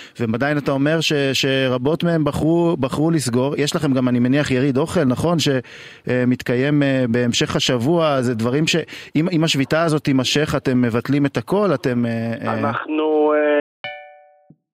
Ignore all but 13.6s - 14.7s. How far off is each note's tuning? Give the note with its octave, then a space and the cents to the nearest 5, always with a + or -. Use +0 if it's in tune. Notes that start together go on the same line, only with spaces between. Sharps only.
D5 +0 F#5 +10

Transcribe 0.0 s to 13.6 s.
ועדיין אתה אומר ש, שרבות מהם בחרו, בחרו לסגור, יש לכם גם, אני מניח, יריד אוכל, נכון? שמתקיים אה, בהמשך השבוע, זה דברים שאם השביתה הזאת תימשך, אתם מבטלים את הכל, אתם... אה, אנחנו